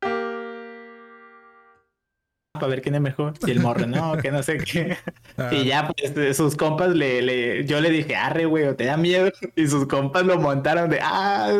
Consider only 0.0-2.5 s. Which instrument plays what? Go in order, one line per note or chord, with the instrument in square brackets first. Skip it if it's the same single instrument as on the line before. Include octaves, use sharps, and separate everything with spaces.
[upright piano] A#3 G4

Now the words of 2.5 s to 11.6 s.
para ver quién es mejor. Y el morro, no, que no sé qué. Ah. Y ya, pues, sus compas le, le, yo le dije, arre, güey, o te da miedo. Y sus compas lo montaron de, ah,